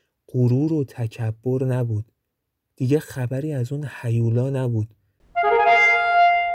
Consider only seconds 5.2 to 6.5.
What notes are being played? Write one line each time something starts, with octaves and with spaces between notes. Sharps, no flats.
F5
G#4
A#4
G#5
F5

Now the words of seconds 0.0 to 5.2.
غرور و تکبر نبود. دیگه خبری از اون حیولا نبود.